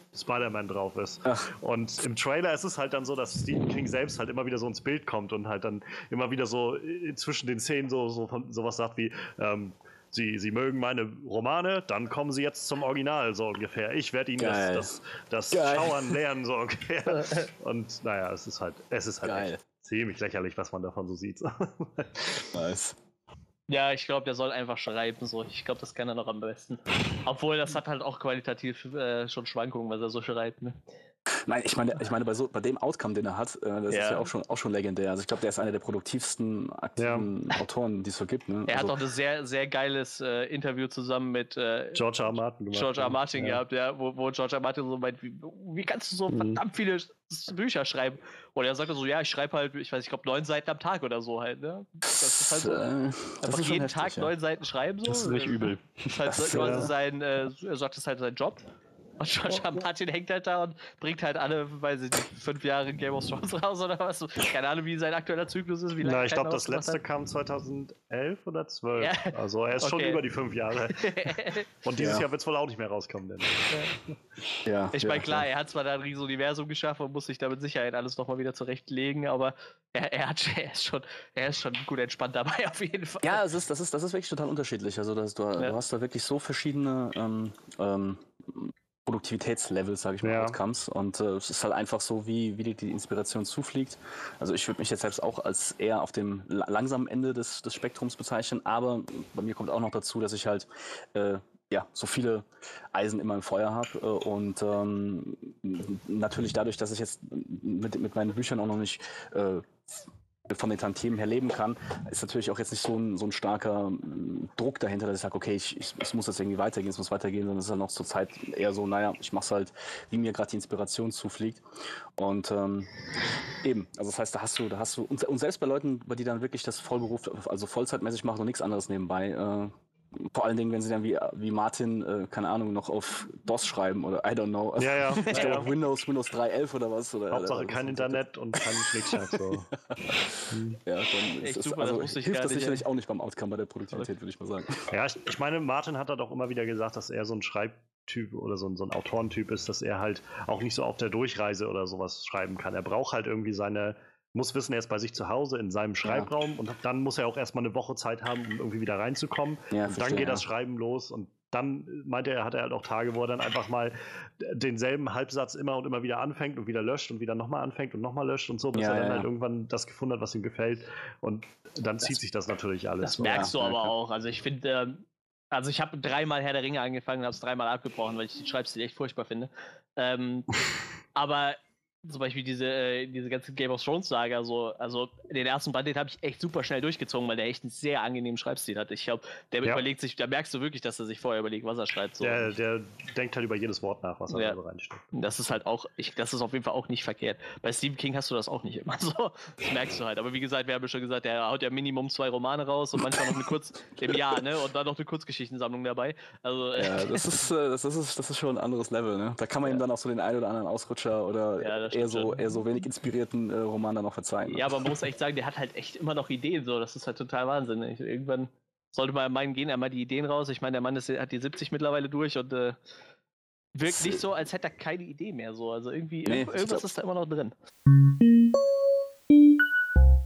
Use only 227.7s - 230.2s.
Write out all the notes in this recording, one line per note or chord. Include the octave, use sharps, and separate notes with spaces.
C#3
A#3
C#5
D4
F#6
C2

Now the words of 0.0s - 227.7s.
Spider-Man drauf ist. Ach. Und im Trailer ist es halt dann so, dass Stephen King selbst halt immer wieder so ins Bild kommt und halt dann immer wieder so zwischen den Szenen so, so von, sowas sagt wie, ähm, Sie, Sie mögen meine Romane, dann kommen Sie jetzt zum Original, so ungefähr. Ich werde Ihnen Geil. das, das, das Schauern lernen, so ungefähr. Und naja, es ist halt, es ist halt ziemlich lächerlich, was man davon so sieht. nice. Ja, ich glaube, der soll einfach schreiben. So. Ich glaube, das kann er noch am besten. Obwohl, das hat halt auch qualitativ äh, schon Schwankungen, was er so schreibt. Ne? Nein, ich meine, ich meine bei, so, bei dem Outcome, den er hat, äh, das Ja. ist ja auch schon, auch schon legendär. Also ich glaube, der ist einer der produktivsten aktiven Autoren, die es so gibt. Ne? Er also, hat auch ein sehr, sehr geiles äh, Interview zusammen mit äh, George R. Martin gemacht. George R. Martin ja. gehabt, ja, wo, wo George R. Martin so meint, wie, wie kannst du so Mhm. verdammt viele Bücher schreiben? Und er sagte so, ja, ich schreibe halt, ich weiß, ich glaube, neun Seiten am Tag oder so halt, ne? Das ist halt so. äh, das Einfach jeden heftig, Tag ja. neun Seiten schreiben so. Das ist nicht übel. Das ist halt Das, so, äh, sein, äh, er sagt, das ist halt sein Job. Und George. R. Martin hängt halt da und bringt halt alle, weiß ich nicht, fünf Jahre Game of Thrones raus oder was. Keine Ahnung, wie sein aktueller Zyklus ist. Wie lange Na, ich glaube, das letzte hat. kam 2011 oder 12. Ja. Also er ist schon Okay. über die fünf Jahre. Und dieses Ja. Jahr wird es wohl auch nicht mehr rauskommen. Denn. Ja, Ich ja, meine, klar, ja. er hat zwar da ein riesiges Universum geschaffen und muss sich da mit Sicherheit alles nochmal wieder zurechtlegen, aber er, er, hat, er, ist schon, er ist schon gut entspannt dabei, auf jeden Fall. Ja, es ist, das, ist, das ist wirklich total unterschiedlich. Also das, du, Ja. du hast da wirklich so verschiedene ähm, ähm, Produktivitätslevels, sage ich mal, Ja. Outcomes. Und äh, es ist halt einfach so, wie, wie dir die Inspiration zufliegt. Also ich würde mich jetzt selbst auch als eher auf dem la- langsamen Ende des, des Spektrums bezeichnen. Aber bei mir kommt auch noch dazu, dass ich halt äh, ja, so viele Eisen immer im Feuer habe. Äh, und ähm, natürlich dadurch, dass ich jetzt mit, mit meinen Büchern auch noch nicht äh, von den Tantiemen her leben kann, ist natürlich auch jetzt nicht so ein, so ein starker mm, Druck dahinter, dass ich sage, okay, ich, ich, es muss jetzt irgendwie weitergehen, es muss weitergehen, sondern es ist dann noch zur Zeit eher so, naja, ich mache es halt, wie mir gerade die Inspiration zufliegt. Und ähm, eben, also das heißt, da hast du, da hast du, und, und selbst bei Leuten, bei die dann wirklich das Vollberuf, also vollzeitmäßig machen und nichts anderes nebenbei, äh, vor allen Dingen, wenn sie dann wie, wie Martin, äh, keine Ahnung, noch auf DOS schreiben oder I don't know. Also, Ja, ja. Ich glaube ja. auf Windows, Windows 3.11 oder was. Oder, Hauptsache oder, kein was- Internet und kein Schnickschnack. So. Ja, dann Echt ist super, das also, ich hilft das nicht, sicherlich auch nicht beim Outcome bei der Produktivität, würde ich mal sagen. Ja, ich, ich meine, Martin hat da doch immer wieder gesagt, dass er so ein Schreibtyp oder so ein, so ein Autorentyp ist, dass er halt auch nicht so auf der Durchreise oder sowas schreiben kann. Er braucht halt irgendwie seine, muss wissen, er ist bei sich zu Hause in seinem Schreibraum und dann muss er auch erstmal eine Woche Zeit haben, um irgendwie wieder reinzukommen. Ja, und dann geht ja. das Schreiben los und dann meinte er, hat er halt auch Tage, wo er dann einfach mal denselben Halbsatz immer und immer wieder anfängt und wieder löscht und wieder nochmal anfängt und nochmal löscht und so, bis Ja, er dann ja, halt ja. irgendwann das gefunden hat, was ihm gefällt. Und dann zieht sich das natürlich alles. Das merkst Ja, du aber ja, auch. Also ich finde, ähm, also ich habe dreimal Herr der Ringe angefangen und habe es dreimal abgebrochen, weil ich den Schreibstil echt furchtbar finde. Ähm, aber zum Beispiel diese, äh, diese ganze Game of Thrones Saga, so, also den ersten Band, den habe ich echt super schnell durchgezogen, weil der echt einen sehr angenehmen Schreibstil hat. Ich glaube, der Ja. überlegt sich, da merkst du wirklich, dass er sich vorher überlegt, was er schreibt. So. Der, der denkt halt über jedes Wort nach, was er Ja. da reinsteckt. Das ist halt auch, ich, das ist auf jeden Fall auch nicht verkehrt. Bei Stephen King hast du das auch nicht immer so. Das merkst du halt. Aber wie gesagt, wir haben ja schon gesagt, der haut ja Minimum zwei Romane raus und manchmal noch eine Kurz im Jahr, ne? Und dann noch eine Kurzgeschichtensammlung dabei. Also, äh, Ja, das ist, äh, das, ist, das ist schon ein anderes Level. Ne? Da kann man ihm dann auch so den einen oder anderen Ausrutscher oder Ja, eher, so, schon. eher so wenig inspirierten äh, Roman dann noch verzeihen. Ne? ja, aber man muss echt sagen, der hat halt echt immer noch Ideen. So, das ist halt total Wahnsinn. Irgendwann sollte man meinen, gehen einmal die Ideen raus. Ich meine, der Mann ist, hat die 70 mittlerweile durch und äh, wirkt nicht so, als hätte er keine Idee mehr. So, also irgendwie Nee, irgendwas glaub- ist da immer noch drin.